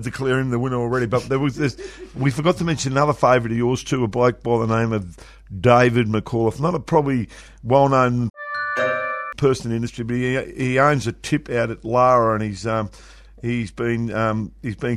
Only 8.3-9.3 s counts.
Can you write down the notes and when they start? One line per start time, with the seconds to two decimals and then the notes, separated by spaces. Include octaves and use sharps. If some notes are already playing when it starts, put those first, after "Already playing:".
8.37 D5
8.55 F#6
8.77 C5 C#5 D#5 E6 D7